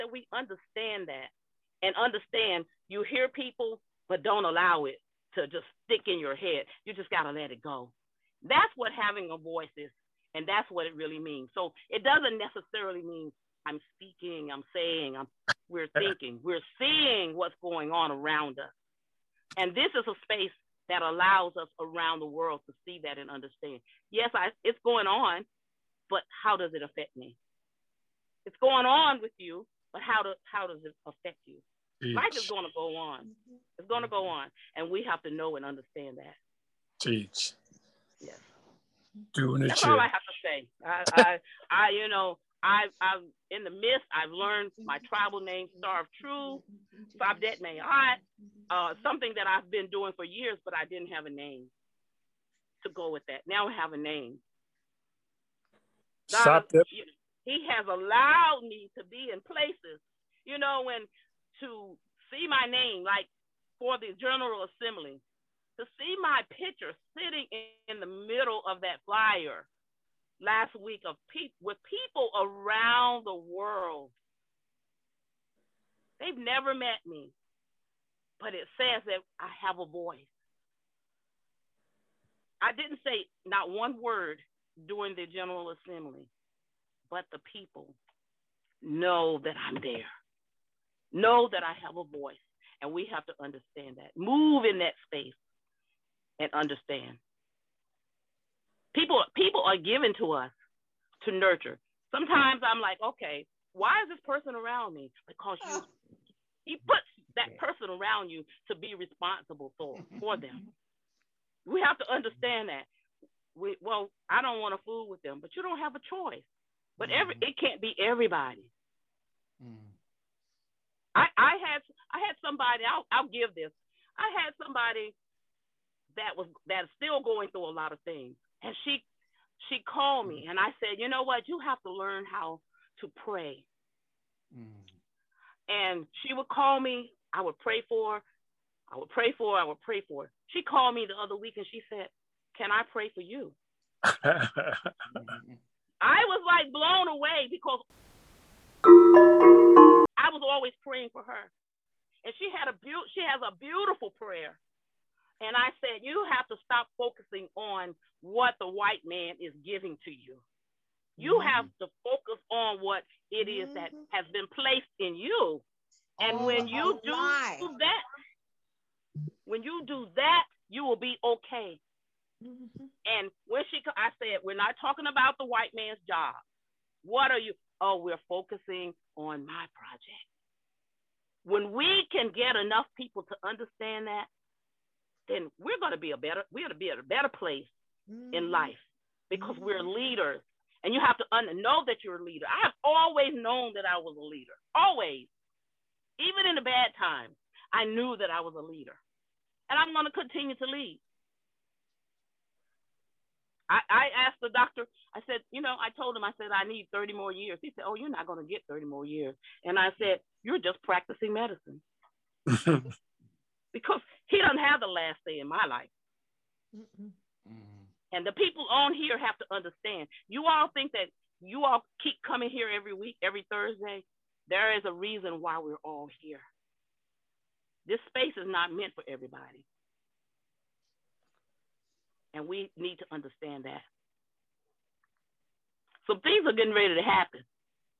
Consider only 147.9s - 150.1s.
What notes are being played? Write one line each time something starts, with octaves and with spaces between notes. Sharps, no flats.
F4 F#4 A4 E6
D#5 B5
F4 G4 A#4 B5
D#4 A#4 C6 C#6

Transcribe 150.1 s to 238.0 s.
I was always praying for her and she had a be- she has a beautiful prayer. And I said, you have to stop focusing on what the white man is giving to you. You mm-hmm. have to focus on what it is mm-hmm. that has been placed in you. And oh, when you do that, when you do that, you will be okay. Mm-hmm. And when she, I said, we're not talking about the white man's job. What are you? Oh, we're focusing on my project when we can get enough people to understand that, then we're going to be a better we're going to be at a better place mm-hmm. in life because mm-hmm. we're leaders. And you have to un- know that you're a leader. I have always known that I was a leader. Always. Even in the bad times, I knew that I was a leader. And I'm going to continue to lead. I, I asked the doctor, I said, you know, I told him, I said, I need 30 more years. He said, oh, you're not going to get 30 more years. And I said, you're just practicing medicine. because he doesn't have the last day in my life. Mm-hmm. And the people on here have to understand. You all think that you all keep coming here every week, every Thursday. There is a reason why we're all here. This space is not meant for everybody. And we need to understand that. So things are getting ready to happen.